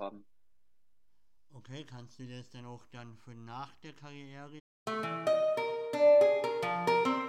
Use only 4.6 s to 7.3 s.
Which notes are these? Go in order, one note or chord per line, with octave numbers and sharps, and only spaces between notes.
A3
E3
D#5
A#4
D4
G#4
A#4
F3
A#4
C4